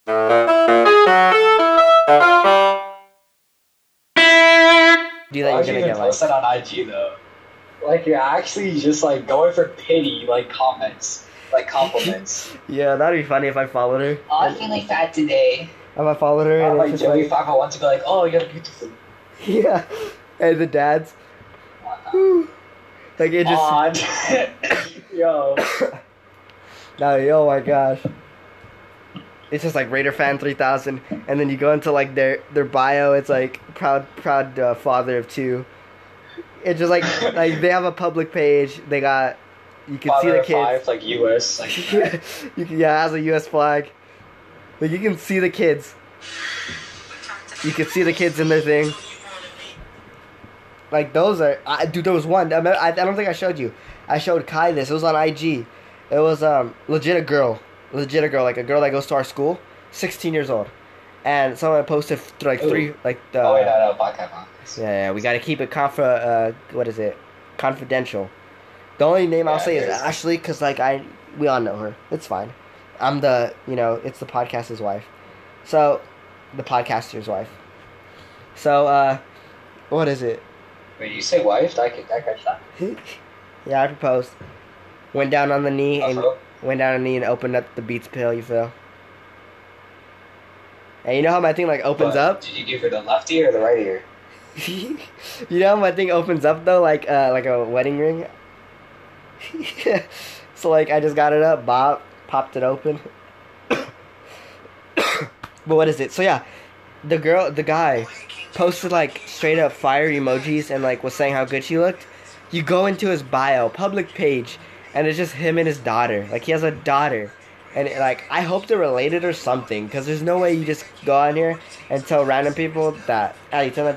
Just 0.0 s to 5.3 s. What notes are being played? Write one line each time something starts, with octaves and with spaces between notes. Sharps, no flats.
A2
A#2
E4
A#2
G#4
F#3
A4
E4
E5
D3
F4
G3
E4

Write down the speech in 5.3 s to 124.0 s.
do that, Why you're gonna even get likes. post that on IG though? Like you're actually just like going for pity, like comments, like compliments. Yeah, that'd be funny if I followed her. oh, I'm feeling fat today. If I followed her and like it's just Joey like, Five I want to be like, oh, you're beautiful. yeah, and the dads, whew. like it just, yo. no, oh my gosh, it's just like Raider fan three thousand, and then you go into like their their bio, it's like proud proud uh, father of two. It's just like like they have a public page. They got you can see Father the of kids. five, like US. Like, you can, yeah, it has a U.S. flag. Like you can see the kids. You can see the kids in their thing. Like those are, I, dude. There was one. I, I, I don't think I showed you. I showed Kai this. It was on IG. It was um legit a girl, legit a girl, like a girl that goes to our school, 16 years old, and someone posted like Ooh. three like the. oh wait, no, no, podcast. podcast. Yeah, yeah, we gotta keep it conf- uh, what is it? Confidential. The only name I'll say is Ashley, cause like I, we all know her. It's fine. I'm the, you know, it's the podcaster's wife. So, the podcaster's wife. So, uh, what is it? Wait, you say wife? I, did I catch that? yeah, I proposed. Went down on the knee and real? went down on the knee and opened up the Beats pill. You feel? And you know how my thing like opens But up? Did you give her the left ear or the right ear? you know how my thing opens up though, like uh, like a wedding ring. so like I just got it up, Bob popped it open. but what is it? So yeah, the girl, the guy, posted like straight up fire emojis and like was saying how good she looked. You go into his bio, public page, and it's just him and his daughter. Like he has a daughter. And like, I hope they're related or something, because there's no way you just go on here and tell random people that. Ali, turn that